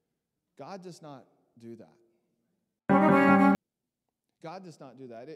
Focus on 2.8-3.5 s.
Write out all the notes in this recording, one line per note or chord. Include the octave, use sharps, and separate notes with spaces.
G3 C#4
D#4
G3 C#4
G3
C#4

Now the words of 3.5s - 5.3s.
God does not do that.